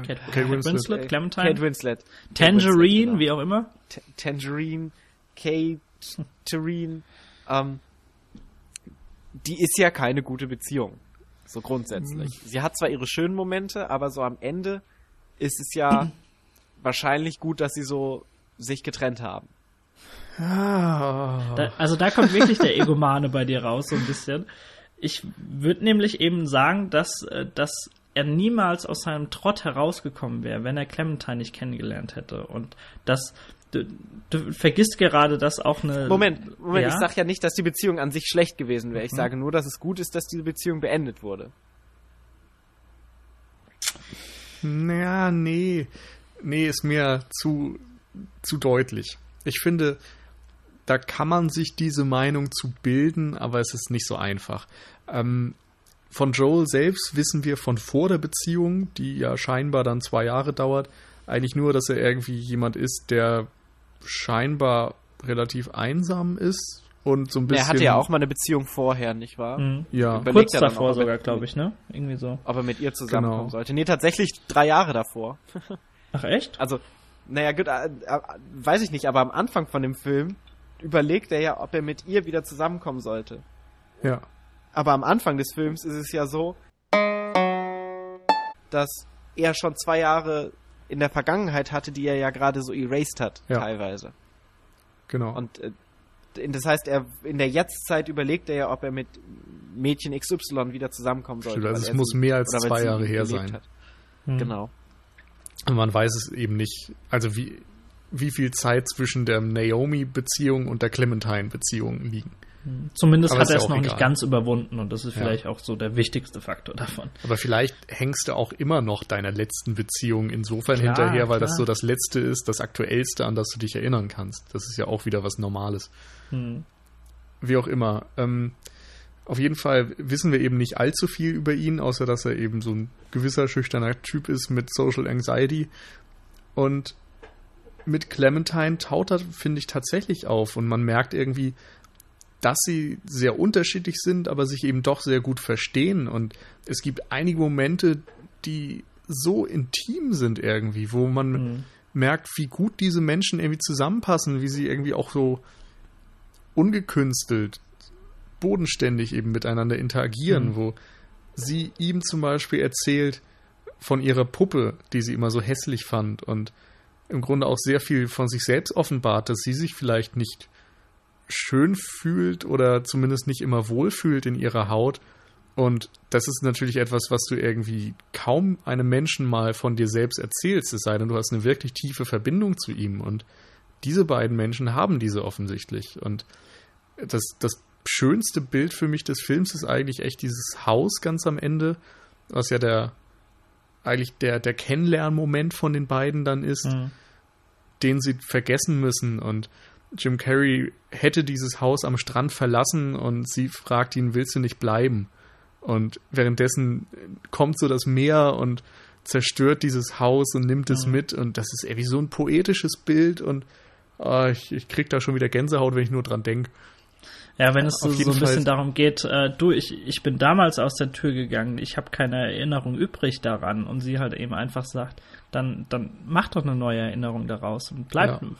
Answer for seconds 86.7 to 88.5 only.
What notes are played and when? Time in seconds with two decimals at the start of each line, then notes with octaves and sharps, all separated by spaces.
86.93 G#3
87.35 F#3
88.29 A5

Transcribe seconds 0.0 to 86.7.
Kate, Kate Kate Winslet. Winslet, Äh, Clementine, Kate Winslet. Tangerine, Winslet, genau. wie auch immer. T Tangerine, Kate, Tarine, ähm, die ist ja keine gute Beziehung. So grundsätzlich. Sie hat zwar ihre schönen Momente, aber so am Ende ist es ja wahrscheinlich gut, dass sie so sich getrennt haben. Ah. Da, also da kommt wirklich der Egomane bei dir raus, so ein bisschen. Ich würde nämlich eben sagen, dass, äh, dass er niemals aus seinem Trott herausgekommen wäre, wenn er Clementine nicht kennengelernt hätte. Und das, du, du vergisst gerade, dass auch eine. Moment, Moment, Ja? ich sag ja nicht, dass die Beziehung an sich schlecht gewesen wäre. Ich sage nur, dass es gut ist, dass diese Beziehung beendet wurde. Naja, nee. Nee, ist mir zu, zu deutlich. Ich finde, da kann man sich diese Meinung zu bilden, aber es ist nicht so einfach. Ähm, von Joel selbst wissen wir von vor der Beziehung, die ja scheinbar dann zwei Jahre dauert, eigentlich nur, dass er irgendwie jemand ist, der scheinbar relativ einsam ist und so ein bisschen. Er hatte ja auch mal eine Beziehung vorher, nicht wahr? Mhm. Ja, Überlegt Kurz ja davor auch, sogar, glaube ich, ne? Irgendwie so. Ob er mit ihr zusammenkommen Genau. sollte. Nee, tatsächlich drei Jahre davor. Ach echt? Also, naja, gut, äh, äh, weiß ich nicht, aber am Anfang von dem Film überlegt er ja, ob er mit ihr wieder zusammenkommen sollte. ja. Aber am Anfang des Films ist es ja so,